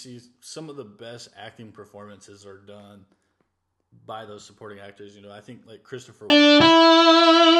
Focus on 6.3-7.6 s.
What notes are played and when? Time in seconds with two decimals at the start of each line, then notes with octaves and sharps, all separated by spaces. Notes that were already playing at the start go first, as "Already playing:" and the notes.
Already playing: D4
6.61 E4